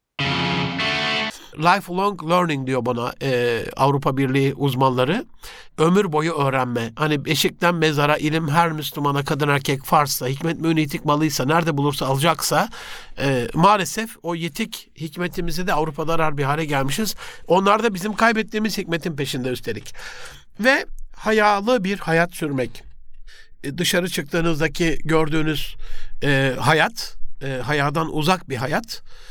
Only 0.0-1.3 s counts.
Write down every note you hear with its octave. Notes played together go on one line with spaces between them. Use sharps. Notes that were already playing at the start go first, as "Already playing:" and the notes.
F2 C#3
A3 F#4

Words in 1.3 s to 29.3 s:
Lifelong learning diyor buna e, Avrupa Birliği uzmanları. Ömür boyu öğrenme. Hani eşikten mezara ilim her Müslümana kadın erkek farsa, hikmet münitik malıysa, nerede bulursa alacaksa e, maalesef o yetik hikmetimizi de Avrupa'da arar bir hale gelmişiz. Onlar da bizim kaybettiğimiz hikmetin peşinde üstelik. Ve hayalı bir hayat sürmek. E, dışarı çıktığınızdaki gördüğünüz e, hayat, e, hayadan uzak bir hayat